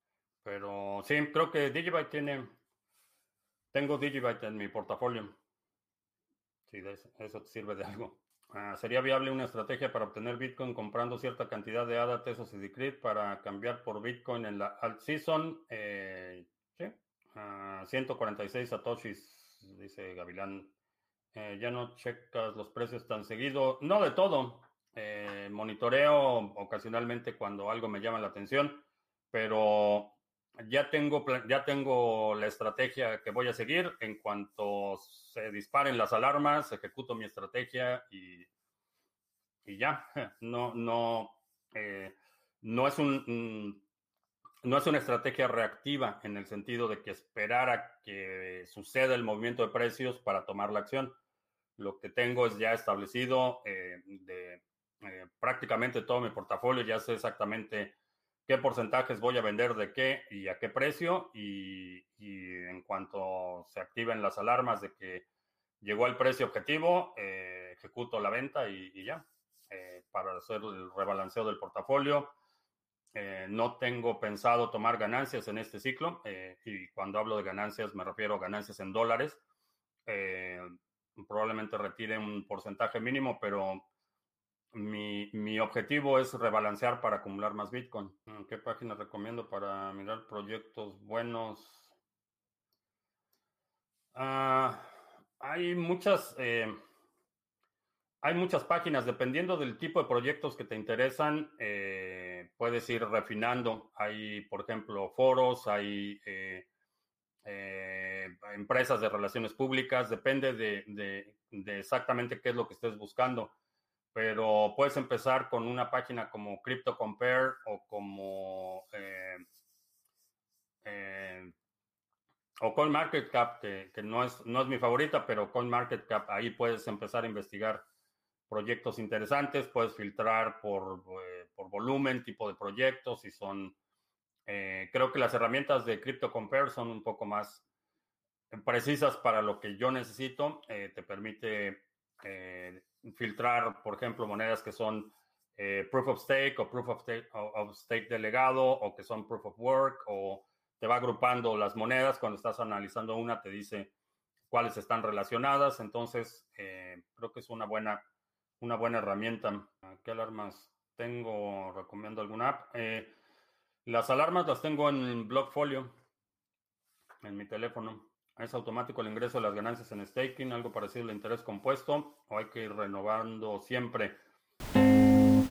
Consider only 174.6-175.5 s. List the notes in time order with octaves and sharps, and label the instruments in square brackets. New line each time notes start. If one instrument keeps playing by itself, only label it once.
[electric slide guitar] G#2 C4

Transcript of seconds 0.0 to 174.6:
Pero sí, creo que Digibyte tiene. Tengo Digibyte en mi portafolio. Sí, eso, te sirve de algo. Ah, ¿Sería viable una estrategia para obtener Bitcoin comprando cierta cantidad de ADA, Tesos y Decrypt para cambiar por Bitcoin en la alt season? Eh, sí. 146 ah, satoshis, dice Gavilán. Eh, ya no checas los precios tan seguido. No de todo. Eh, monitoreo ocasionalmente cuando algo me llama la atención, pero ya tengo, ya tengo la estrategia que voy a seguir. En cuanto se disparen las alarmas, ejecuto mi estrategia y, y ya. No, no, eh, no es un, no es una estrategia reactiva en el sentido de que esperar a que suceda el movimiento de precios para tomar la acción. Lo que tengo es ya establecido eh, de eh, prácticamente todo mi portafolio, ya sé exactamente qué porcentajes voy a vender de qué y a qué precio y, en cuanto se activen las alarmas de que llegó el precio objetivo, eh, ejecuto la venta y, ya, eh, para hacer el rebalanceo del portafolio. no tengo pensado tomar ganancias en este ciclo y cuando hablo de ganancias me refiero a ganancias en dólares. Probablemente retire un porcentaje mínimo, pero mi, objetivo es rebalancear para acumular más Bitcoin. ¿Qué página recomiendo para mirar proyectos buenos? Ah, hay muchas. Eh, hay muchas páginas, dependiendo del tipo de proyectos que te interesan, eh, puedes ir refinando. Hay, por ejemplo, foros, hay eh, empresas de relaciones públicas, depende de, exactamente qué es lo que estés buscando. Pero puedes empezar con una página como Crypto Compare o como eh, eh, o CoinMarketCap, que, no, es, no es mi favorita, pero CoinMarketCap, ahí puedes empezar a investigar proyectos interesantes, puedes filtrar por, eh, por volumen, tipo de proyectos, y son, creo que las herramientas de Crypto Compare son un poco más precisas para lo que yo necesito, te permite filtrar, por ejemplo, monedas que son eh, proof of stake o proof of stake, delegado o que son proof of work o te va agrupando las monedas. Cuando estás analizando una, te dice cuáles están relacionadas. Entonces, eh, creo que es una buena, una buena herramienta. ¿Qué alarmas tengo? ¿Recomiendo alguna app? Eh, las alarmas las tengo en Blockfolio, en mi teléfono. ¿Es automático el ingreso de las ganancias en staking? ¿Algo parecido al interés compuesto? ¿O hay que ir renovando siempre?